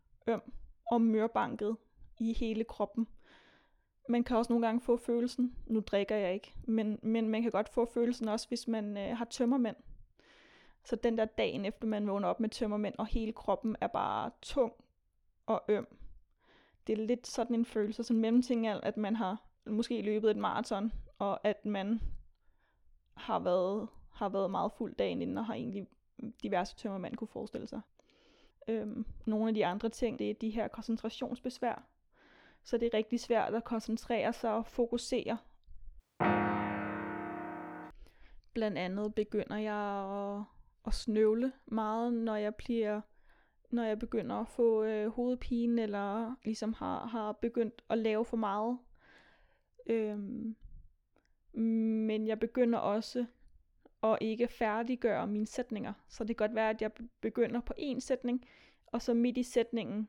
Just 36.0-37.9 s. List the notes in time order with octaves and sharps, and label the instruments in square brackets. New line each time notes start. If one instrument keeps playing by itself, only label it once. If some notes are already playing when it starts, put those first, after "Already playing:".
[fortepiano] A#1 F2 G#2